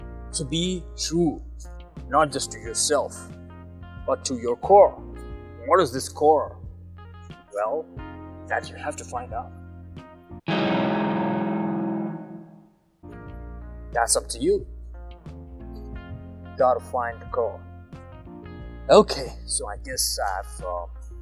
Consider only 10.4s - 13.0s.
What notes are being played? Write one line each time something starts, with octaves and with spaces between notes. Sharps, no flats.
E3 F#3 G#3 D#4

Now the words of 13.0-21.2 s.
That's up to you. Gotta find the core. Okay, so I guess I've uh,